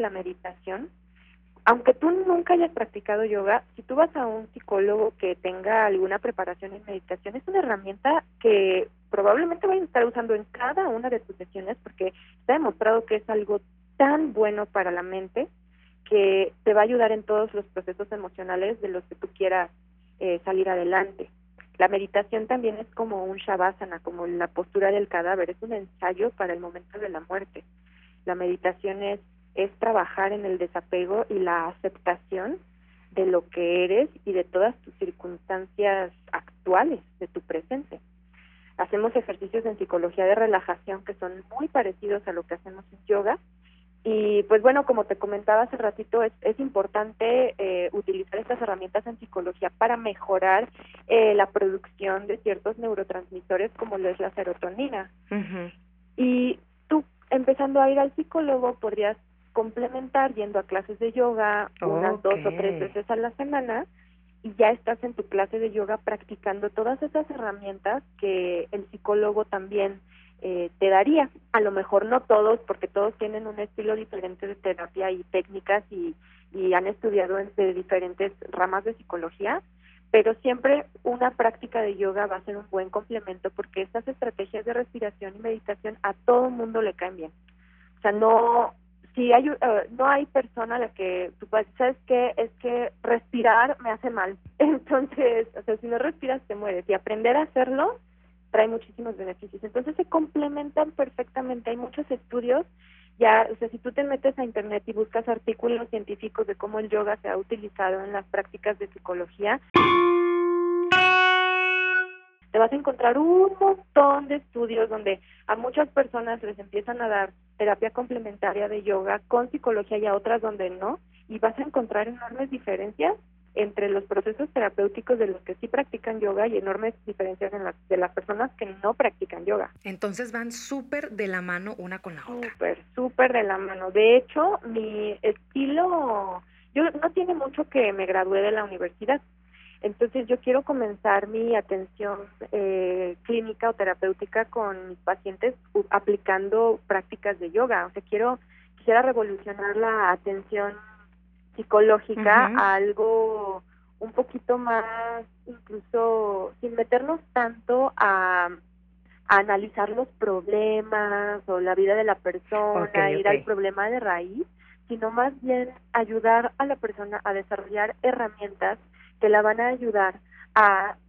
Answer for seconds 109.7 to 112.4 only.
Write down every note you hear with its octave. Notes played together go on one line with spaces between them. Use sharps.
F4 C#6 D6
F#4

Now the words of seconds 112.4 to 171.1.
te vas a encontrar un montón de estudios donde a muchas personas les empiezan a dar terapia complementaria de yoga con psicología y a otras donde no y vas a encontrar enormes diferencias entre los procesos terapéuticos de los que sí practican yoga y enormes diferencias en las, de las personas que no practican yoga. Entonces van súper de la mano una con la otra. Súper, súper de la mano. De hecho, mi estilo, yo no tiene mucho que me gradué de la universidad. Entonces yo quiero comenzar mi atención eh, clínica o terapéutica con mis pacientes aplicando prácticas de yoga. O sea, quiero, quisiera revolucionar la atención psicológica a algo un poquito más, incluso sin meternos tanto a, analizar los problemas o la vida de la persona, ir al problema de raíz, sino más bien ayudar a la persona a desarrollar herramientas que la van a ayudar a